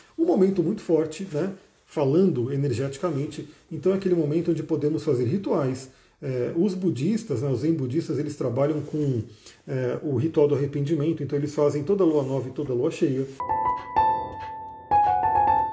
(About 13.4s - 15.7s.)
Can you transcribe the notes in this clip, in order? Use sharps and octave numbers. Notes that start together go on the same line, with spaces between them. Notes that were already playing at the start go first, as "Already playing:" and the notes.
Already playing: B5
A5
B5
A5
G#5
F#5
A5
G#5
A5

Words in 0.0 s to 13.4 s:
um momento muito forte, né? Falando energeticamente. Então é aquele momento onde podemos fazer rituais. É, os budistas, né, os zen budistas, eles trabalham com é, o ritual do arrependimento, então eles fazem toda lua nova e toda lua cheia.